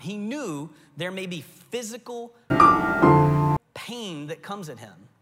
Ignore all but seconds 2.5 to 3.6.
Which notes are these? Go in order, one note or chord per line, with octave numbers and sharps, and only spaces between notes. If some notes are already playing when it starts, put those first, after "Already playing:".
Already playing: C2 C3 F3 D4 F6
D6
F2 D3 F3 C6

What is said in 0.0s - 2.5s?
He knew there may be physical